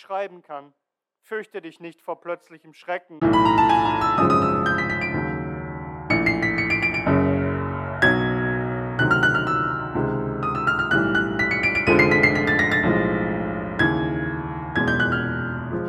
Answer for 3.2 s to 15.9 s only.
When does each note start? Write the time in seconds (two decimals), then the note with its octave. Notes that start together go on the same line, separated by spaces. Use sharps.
3.22 B1 A2 E3
3.33 B5
3.45 A#5
3.58 A5
3.69 G#5
3.85 A#5
4.01 E6
4.18 G#1 F#2 C#3 F3 G#3 D#6
4.30 D#6
4.42 E6
4.66 G6
4.78 B6
4.90 B6
5.01 D7
5.14 D#2 C#3 F#3
6.10 A#1 A2 E3 C#7
6.26 C7
6.43 B6
6.58 C#7
6.70 D7
6.82 D7
6.94 D7
7.06 F#1 F#2 C#3
8.02 B1 B2 F#3 G#6
8.98 D2 C3 D#3 F#3 F#6
9.11 F6
9.23 F#6
9.35 F6
9.47 E6
9.95 C#2 C3 D#3 G#3
10.43 D#6
10.55 E6
10.67 F6
10.79 F6
10.91 B1 A2 E3 G3 F#6
11.15 F#6
11.39 B6
11.51 C#7
11.63 D7
11.75 D7
11.87 F1 F2 D3 F3 G#3 D#7
11.99 C7
12.11 B6
12.23 C7
12.35 B6
12.47 A6
12.59 A#6
12.72 A6
12.83 B1 A2 F3 G#3
13.79 D#2 C#3 E3 G#6
14.76 F#1 E2 B2 G#3 G#6
14.88 G6
15.00 F#6
15.12 F6
15.72 F3 G#3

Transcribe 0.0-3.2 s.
schreiben kann, Fürchte dich nicht vor plötzlichem Schrecken,